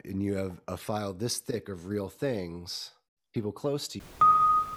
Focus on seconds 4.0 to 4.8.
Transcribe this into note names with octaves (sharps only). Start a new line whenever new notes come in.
D#6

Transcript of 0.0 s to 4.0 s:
and you have uh, a file this thick of real things people close to